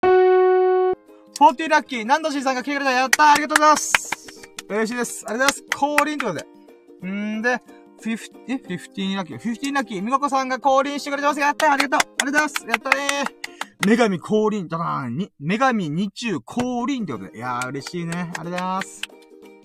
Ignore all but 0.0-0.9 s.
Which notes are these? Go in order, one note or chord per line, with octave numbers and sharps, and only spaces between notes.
F#4